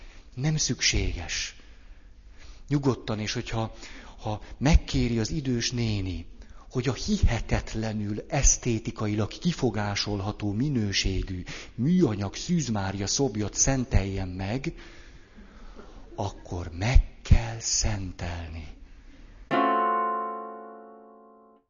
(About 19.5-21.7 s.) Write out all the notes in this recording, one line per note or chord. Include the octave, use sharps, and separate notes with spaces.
A3 C4 C#4 F4 F#4